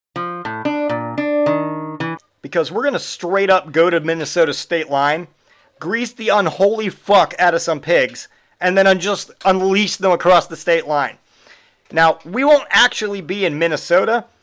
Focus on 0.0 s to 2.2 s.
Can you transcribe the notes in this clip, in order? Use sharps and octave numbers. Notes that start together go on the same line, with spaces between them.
F3
A2
D4
A#2
D4
D#3
E3